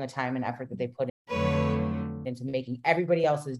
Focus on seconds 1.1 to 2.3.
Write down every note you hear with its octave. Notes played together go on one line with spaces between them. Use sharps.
F2 D3 F#3 A3 B4 C#5